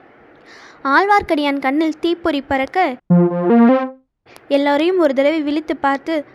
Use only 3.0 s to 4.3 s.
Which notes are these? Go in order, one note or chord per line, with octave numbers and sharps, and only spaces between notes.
F3
F3
A#3
C4